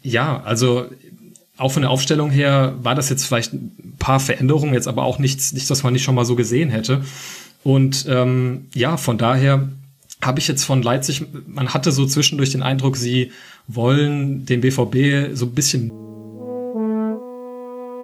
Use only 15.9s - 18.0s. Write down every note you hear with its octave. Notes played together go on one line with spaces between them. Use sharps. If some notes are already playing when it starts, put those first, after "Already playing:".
Already playing: A2 G#3
B3
A3
B3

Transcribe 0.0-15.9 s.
ja, also auch von der Aufstellung her war das jetzt vielleicht ein paar Veränderungen, jetzt aber auch nichts, nichts, was man nicht schon mal so gesehen hätte. Und ähm, ja, von daher habe ich jetzt von Leipzig, man hatte so zwischendurch den Eindruck, sie wollen dem BVB so ein bisschen